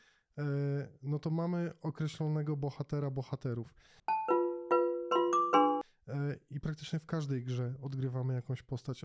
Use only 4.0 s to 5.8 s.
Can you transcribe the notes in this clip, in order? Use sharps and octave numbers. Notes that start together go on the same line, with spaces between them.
A5
F4 B4
F4 B4
F4 B4 C6
D6
D4 G#4 B4 C6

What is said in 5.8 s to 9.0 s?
E, I praktycznie w każdej grze odgrywamy jakąś postać.